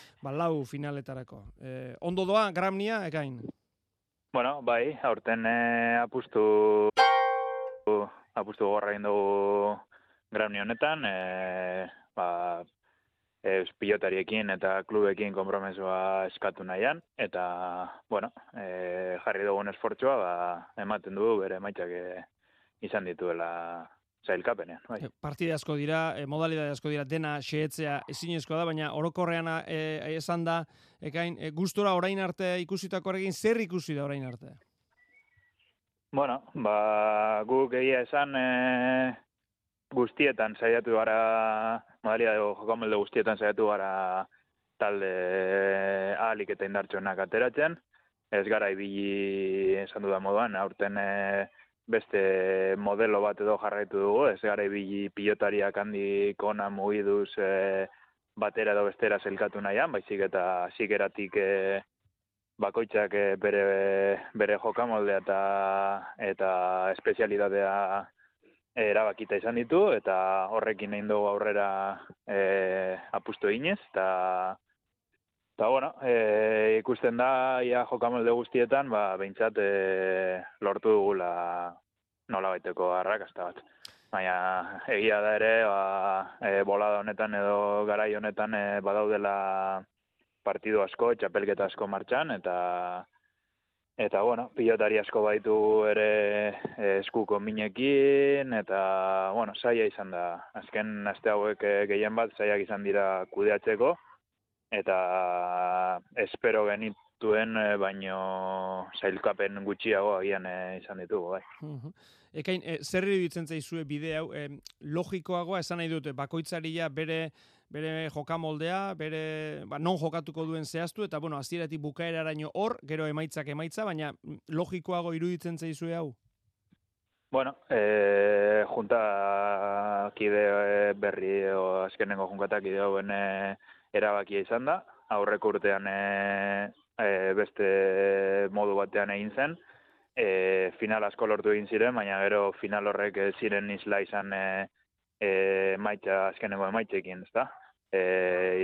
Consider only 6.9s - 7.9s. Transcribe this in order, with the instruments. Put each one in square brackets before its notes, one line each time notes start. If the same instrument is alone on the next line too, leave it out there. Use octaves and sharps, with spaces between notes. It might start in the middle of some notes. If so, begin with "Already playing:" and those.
[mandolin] A#4 C5 G5 C#6